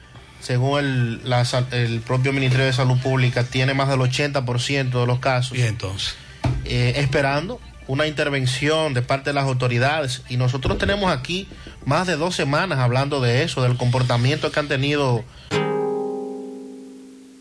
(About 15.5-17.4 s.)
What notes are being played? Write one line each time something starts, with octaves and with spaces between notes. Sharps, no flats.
D#3 G3 G#3 C4 D#4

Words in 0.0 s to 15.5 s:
según el, la, el propio Ministerio de Salud Pública, tiene más del 80% de los casos. Y entonces. Eh, esperando una intervención de parte de las autoridades. Y nosotros tenemos aquí más de dos semanas hablando de eso, del comportamiento que han tenido